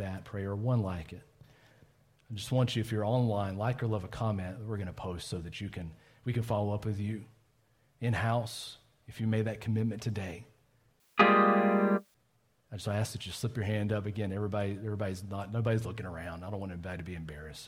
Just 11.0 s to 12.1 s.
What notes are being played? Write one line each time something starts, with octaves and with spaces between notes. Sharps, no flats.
G3 G#3 A#3 F4 G4 G#4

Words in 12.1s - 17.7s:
I just ask that you slip your hand up again. Everybody, everybody's not nobody's looking around. I don't want anybody to be embarrassed.